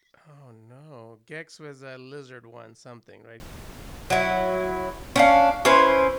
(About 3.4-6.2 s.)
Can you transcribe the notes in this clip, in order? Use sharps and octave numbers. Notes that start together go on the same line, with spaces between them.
F#3 E4
C#4 D4 F5
C#4 E4 B4 C5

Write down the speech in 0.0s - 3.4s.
Oh no, Gex was a lizard one something, right?